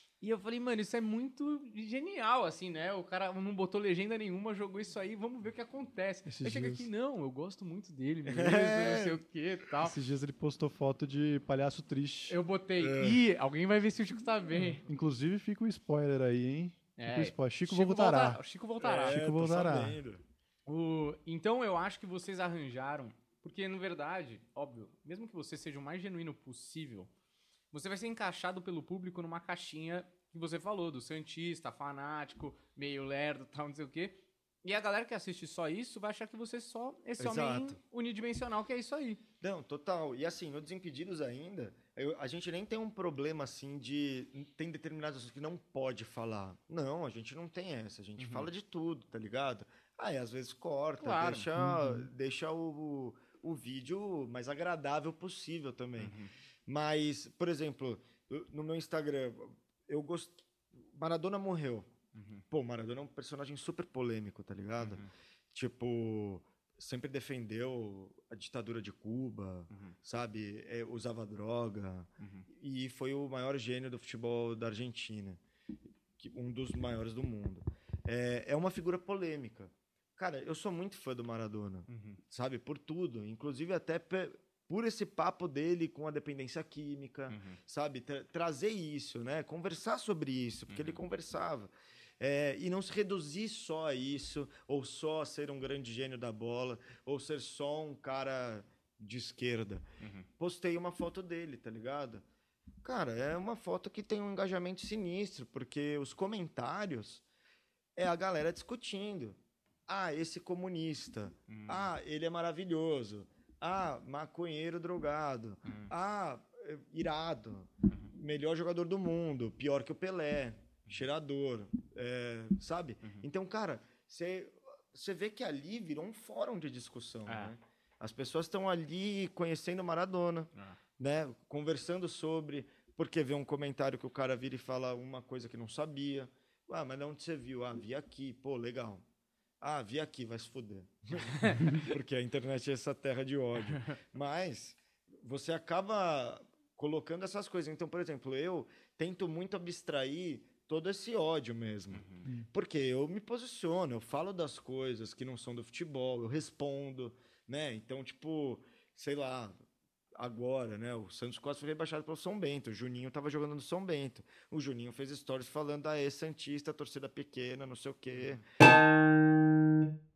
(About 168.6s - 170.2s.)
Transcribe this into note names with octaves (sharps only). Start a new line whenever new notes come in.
D#3 A5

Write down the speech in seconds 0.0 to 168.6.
E eu falei, mano, isso é muito genial, assim, né? O cara não botou legenda nenhuma, jogou isso aí, vamos ver o que acontece. Esses aí chega dias- aqui, não, eu gosto muito dele mesmo, É. não sei o que e tal. Esses dias ele postou foto de palhaço triste. Eu botei, É. ih, alguém vai ver se o Chico tá bem. Inclusive fica um spoiler aí, hein? É, um spoiler. Chico, voltará. volta- Chico voltará. Chico É, tô voltará. O- então eu acho que vocês arranjaram, porque na verdade, óbvio, mesmo que você seja o mais genuíno possível, você vai ser encaixado pelo público numa caixinha que você falou, do santista, fanático, meio lerdo, tal, não sei o quê. E a galera que assiste só isso vai achar que você é só esse homem Exato. unidimensional que é isso aí. Não, total. E assim, no Desimpedidos ainda, eu- a gente nem tem um problema assim de. Tem determinadas coisas que não pode falar. Não, a gente não tem essa. A gente fala de tudo, tá ligado? Aí às vezes corta, Claro. deixa, deixa o, o vídeo mais agradável possível também. Mas, por exemplo, no meu Instagram, eu gosto. Maradona morreu. Pô, Maradona é um personagem super polêmico, tá ligado? Tipo, sempre defendeu a ditadura de Cuba, sabe? É, usava droga. E foi o maior gênio do futebol da Argentina. Um dos maiores do mundo. É, é uma figura polêmica. Cara, eu sou muito fã do Maradona, sabe? Por tudo. Inclusive até por esse papo dele com a dependência química, sabe? Tra- trazer isso, né? Conversar sobre isso, porque ele conversava. É, e não se reduzir só a isso, ou só a ser um grande gênio da bola, ou ser só um cara de esquerda. Postei uma foto dele, tá ligado? Cara, é uma foto que tem um engajamento sinistro, porque os comentários é a galera discutindo. Ah, esse comunista. Ah, ele é maravilhoso. Ah, maconheiro drogado. Ah, é, irado. Melhor jogador do mundo. Pior que o Pelé. Cheirador. É, sabe? Então, cara, você vê que ali virou um fórum de discussão. É. Né? As pessoas estão ali conhecendo Maradona né, conversando sobre, porque vê um comentário que o cara vira e fala uma coisa que não sabia. Ah, mas de onde você viu? Ah, vi aqui. Pô, legal. Ah, vi aqui, vai se fuder. porque a internet é essa terra de ódio. Mas você acaba colocando essas coisas. Então, por exemplo, eu tento muito abstrair todo esse ódio mesmo. Porque eu me posiciono, eu falo das coisas que não são do futebol, eu respondo, né? Então, tipo, sei lá, agora, né? O Santos quase foi rebaixado pelo São Bento. O Juninho estava jogando no São Bento. O Juninho fez stories falando da ex-santista, torcida pequena, não sei o quê.